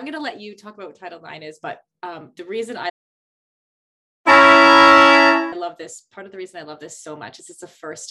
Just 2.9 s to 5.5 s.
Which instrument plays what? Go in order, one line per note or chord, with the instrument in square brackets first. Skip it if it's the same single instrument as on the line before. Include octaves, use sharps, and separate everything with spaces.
[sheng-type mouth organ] C#4 A5 A#5 [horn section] E4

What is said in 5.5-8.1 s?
love this, part of the reason I love this so much is it's the first